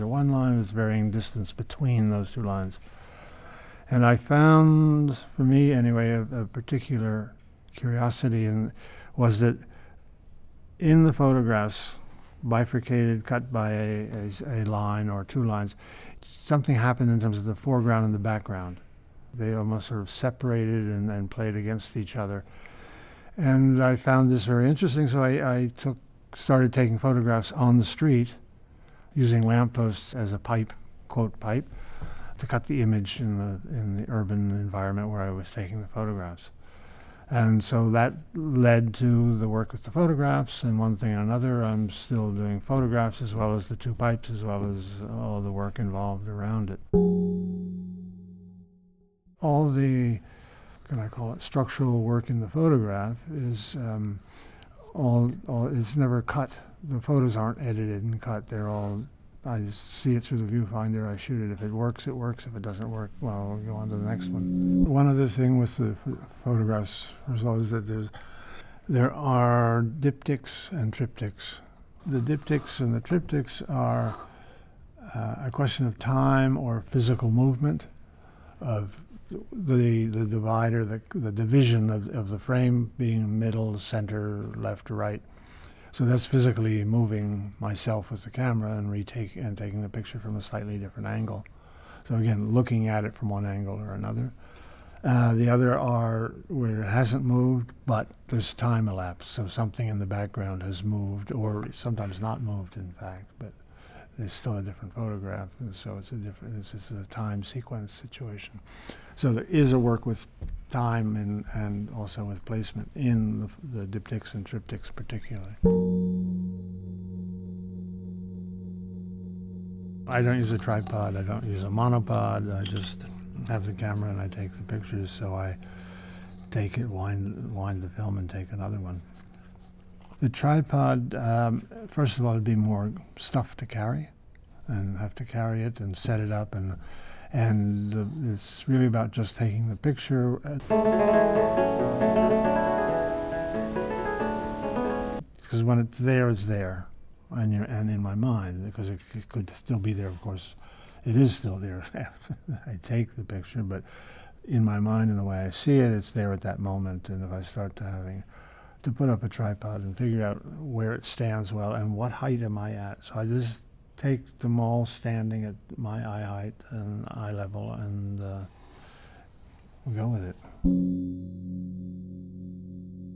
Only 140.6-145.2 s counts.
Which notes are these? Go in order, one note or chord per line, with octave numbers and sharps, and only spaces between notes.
G#2 A3
A3
F#3
G#3
A3
E3 G#3
A2 A3
F#3 C#4
B2
F#3 A3
A3
B2
A3
F#3 D4
E4
F#3 F#4
G#4
E3
E3
E3
A2
F#3 B4
A4
F#3
G#4
A2 D4
A2
G#2 C#4
B3
G#2
C#4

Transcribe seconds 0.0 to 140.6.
or one line with varying distance between those two lines. And I found, for me anyway, a, a particular curiosity in, was that in the photographs bifurcated, cut by a line or two lines. Something happened in terms of the foreground and the background. They almost sort of separated and, and played against each other. And I found this very interesting, so I, I took started taking photographs on the street using lampposts as a pipe, quote pipe, to cut the image in the in the urban environment where I was taking the photographs. And so that led to the work with the photographs, and one thing and another. I'm still doing photographs as well as the two pipes, as well as all the work involved around it. All the, can I call it, structural work in the photograph is um, all, all. It's never cut. The photos aren't edited and cut. They're all. I see it through the viewfinder. I shoot it. If it works, it works. If it doesn't work, well, we'll go on to the next one. One other thing with the ph- photographs is that there's there are diptychs and triptychs. The diptychs and the triptychs are uh, a question of time or physical movement of the the divider, the the division of, of the frame being middle, center, left, right. So that's physically moving myself with the camera and retake and taking the picture from a slightly different angle. So again, looking at it from one angle or another. Uh, the other are where it hasn't moved, but there's time elapsed. So something in the background has moved, or sometimes not moved, in fact, but there's still a different photograph. And so it's a different. This is a time sequence situation. So there is a work with time and, and also with placement in the, the diptychs and triptychs particularly. I don't use a tripod. I don't use a monopod. I just have the camera and I take the pictures. So I take it, wind, wind the film, and take another one. The tripod, um, first of all, it'd be more stuff to carry, and have to carry it and set it up, and and the, it's really about just taking the picture